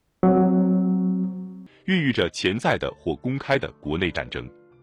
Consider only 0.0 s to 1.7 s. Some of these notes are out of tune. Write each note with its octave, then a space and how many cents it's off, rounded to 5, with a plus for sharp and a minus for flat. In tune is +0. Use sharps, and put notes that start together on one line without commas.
F#3 +5 C4 +0